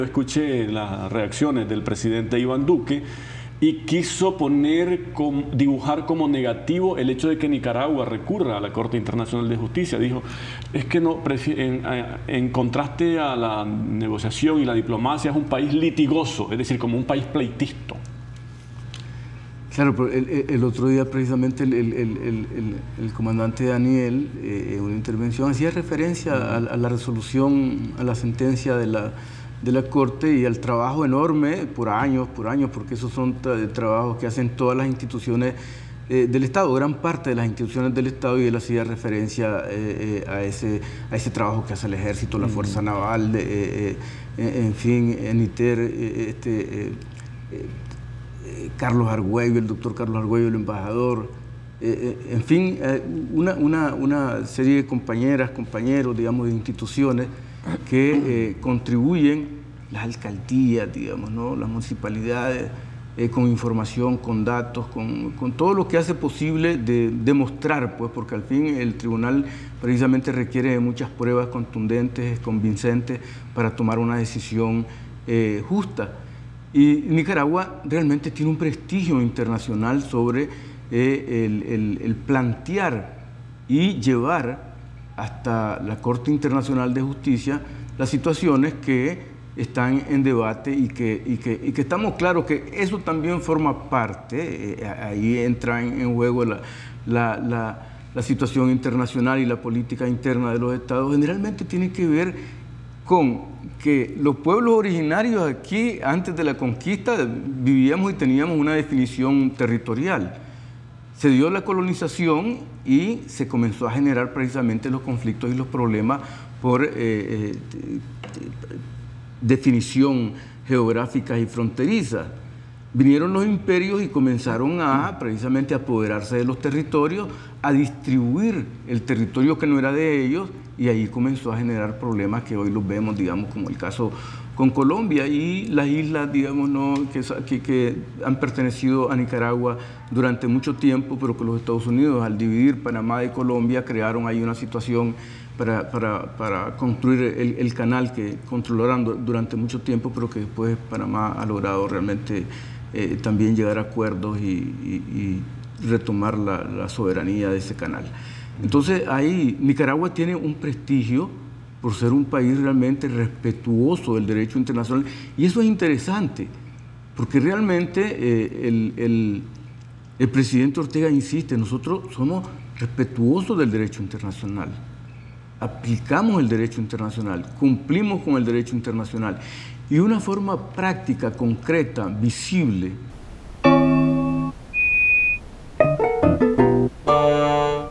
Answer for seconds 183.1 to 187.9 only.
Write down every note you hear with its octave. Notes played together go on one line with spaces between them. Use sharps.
D#3 C4 C#5 G#5 C#6 E7
D#7
D3 D#5
A4 A#4 F#5
B1 F2 E3 D4 D#5
B3 A4
B1 B3 F4 G4 A#5
D3 A#4 D5 F#5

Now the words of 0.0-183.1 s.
escuché las reacciones del presidente Iván Duque, y quiso poner, dibujar como negativo el hecho de que Nicaragua recurra a la Corte Internacional de Justicia. Dijo, es que no, en, en, contraste a la negociación y la diplomacia es un país litigoso, es decir, como un país pleitisto. Claro, pero el, otro día precisamente el, comandante Daniel, eh, en una intervención, hacía referencia a, la resolución, a la sentencia de la, de la Corte y al trabajo enorme por años, por años, porque esos son trabajos que hacen todas las instituciones eh, del Estado, gran parte de las instituciones del Estado, y él hacía referencia eh, a, ese, a ese trabajo que hace el Ejército, la Fuerza Naval, en fin, en ITER, este, Carlos Argüello, el doctor Carlos Argüello, el embajador, eh, eh, en fin, eh, una, serie de compañeras, compañeros, digamos, de instituciones que contribuyen, las alcaldías, digamos, ¿no? las municipalidades, con información, con datos, con, todo lo que hace posible de demostrar, pues, porque al fin el tribunal precisamente requiere de muchas pruebas contundentes, convincentes, para tomar una decisión justa. Y Nicaragua realmente tiene un prestigio internacional sobre eh, el, plantear y llevar hasta la Corte Internacional de Justicia las situaciones que están en debate y que, estamos claros que eso también forma parte, eh, ahí entra en, juego la, la, situación internacional y la política interna de los estados, generalmente tiene que ver con que los pueblos originarios aquí, antes de la conquista, vivíamos y teníamos una definición territorial. Se dio la colonización y se comenzó a generar precisamente los conflictos y los problemas por eh, eh, definición geográfica y fronteriza. Vinieron los imperios y comenzaron a precisamente apoderarse de los territorios, a distribuir el territorio que no era de ellos y ahí comenzó a generar problemas que hoy los vemos, digamos, como el caso con Colombia y las islas, digamos, ¿no? que, que, han pertenecido a Nicaragua durante mucho tiempo, pero que los Estados Unidos, al dividir Panamá de Colombia, crearon ahí una situación para, para, para construir el, canal que controlaron durante mucho tiempo, pero que después Panamá ha logrado realmente eh, también llegar a acuerdos y, retomar la, soberanía de ese canal. Entonces ahí Nicaragua tiene un prestigio por ser un país realmente respetuoso del derecho internacional. Y eso es interesante porque realmente eh, el, el, presidente Ortega insiste, nosotros somos respetuosos del derecho internacional, aplicamos el derecho internacional, cumplimos con el derecho internacional y una forma práctica, concreta, visible